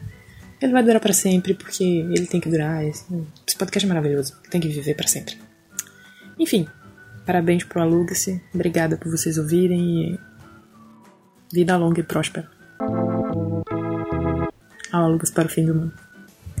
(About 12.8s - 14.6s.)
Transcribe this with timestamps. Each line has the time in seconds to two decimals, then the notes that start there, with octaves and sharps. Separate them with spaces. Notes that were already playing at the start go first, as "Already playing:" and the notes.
Already playing: A3 C4
12.88 A2 F3
13.30 G#2 E3
13.67 A4
13.71 A2 E3 E4 G#4
14.12 E2 C3 E3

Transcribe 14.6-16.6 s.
Ao Aluga-se para o fim do mundo.